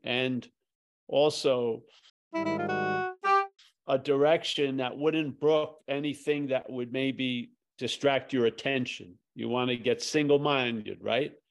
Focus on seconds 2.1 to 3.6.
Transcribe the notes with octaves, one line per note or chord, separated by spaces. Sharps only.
G#2 D#3 G3 E4
E4
F4
F#4
G4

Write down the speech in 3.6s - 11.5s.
a direction that wouldn't brook anything that would maybe distract your attention. You want to get single minded, right?